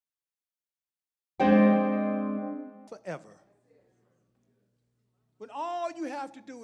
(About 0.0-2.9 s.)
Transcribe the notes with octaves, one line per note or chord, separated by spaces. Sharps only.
G#3 C4 D4 C5 D#5 G5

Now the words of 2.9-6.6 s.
forever. When all you have to do